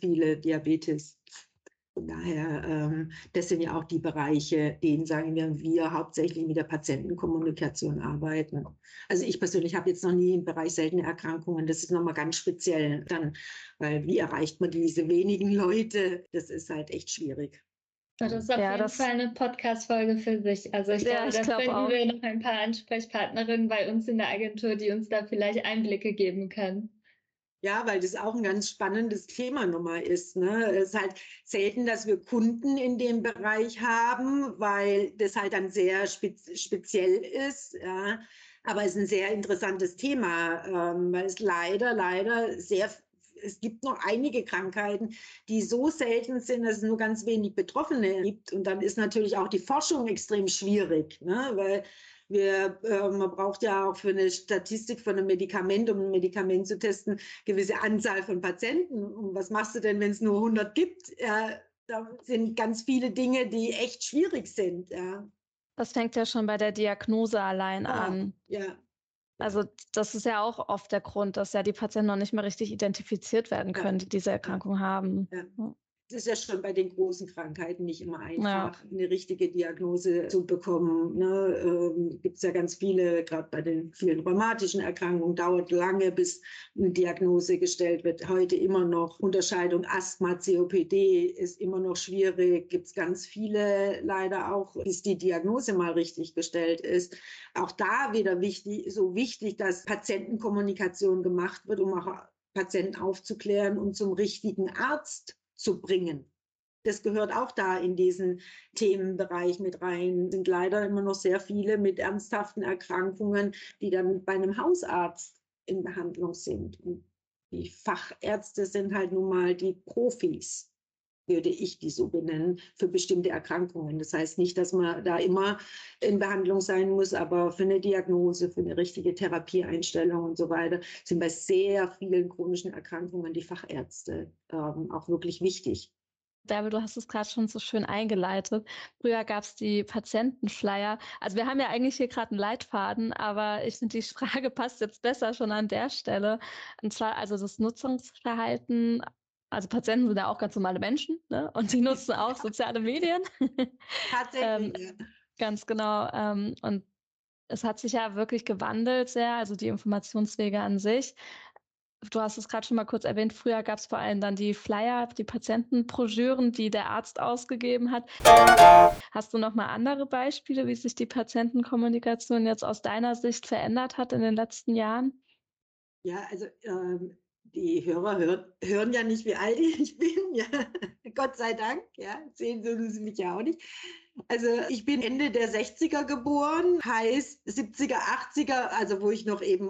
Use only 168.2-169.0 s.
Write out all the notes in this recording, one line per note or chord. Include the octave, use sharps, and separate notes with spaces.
A2 F3 A#3 D#5
D5
F#5
A2 F3 D#4 F5